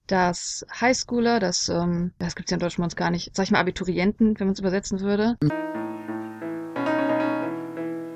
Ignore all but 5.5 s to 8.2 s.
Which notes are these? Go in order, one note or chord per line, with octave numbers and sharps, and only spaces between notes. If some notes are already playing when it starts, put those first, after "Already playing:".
Already playing: E3 D#4
A2
A2
E3
B2 C#4
D#4
C#4
B2 D#4
C#4
E3
E3